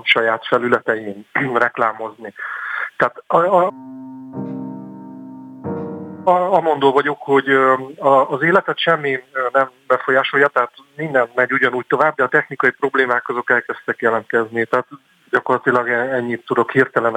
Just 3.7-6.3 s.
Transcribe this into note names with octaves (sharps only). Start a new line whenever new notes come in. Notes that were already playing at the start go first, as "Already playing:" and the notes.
Already playing: C3
C3 D#3 G3
G2 D#3 F#3 A#3